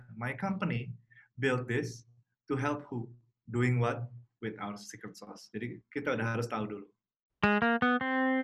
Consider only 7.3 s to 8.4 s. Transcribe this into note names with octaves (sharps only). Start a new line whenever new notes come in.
G#3
A#3
B3
C4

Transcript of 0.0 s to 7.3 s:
My company build this to help who, doing what with our secret sauce. Jadi kita udah harus tahu dulu